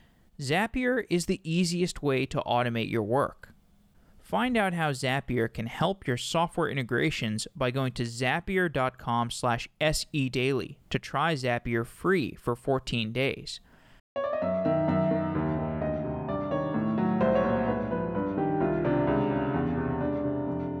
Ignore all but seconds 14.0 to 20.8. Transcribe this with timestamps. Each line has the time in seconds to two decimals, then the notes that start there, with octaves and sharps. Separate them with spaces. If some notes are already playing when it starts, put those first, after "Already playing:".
14.16 C#5
14.24 D5
14.33 D#5
14.42 F#2 E5
14.65 D#3 E5
14.88 F#2 E5
15.11 D#3
15.35 D#2
15.58 D#3
15.81 D2 D#5
16.04 C3
16.28 G2 D5
16.51 D#3 C#5
16.74 A2
16.98 F#3
17.21 C2 C5
17.35 C#5
17.44 A#2 C5
17.67 G#2 B4
17.91 F3 B4
18.15 G2 B4
18.37 D#3 G4
18.60 C2 F4
18.84 C3 D4
19.07 C#2
19.31 C#3
19.54 E2
19.77 C3
20.00 C#2 D4
20.24 C3
20.47 F2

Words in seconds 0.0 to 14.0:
Zapier is the easiest way to automate your work. Find out how Zapier can help your software integrations by going to zapier.com slash sedaily to try Zapier free for 14 days.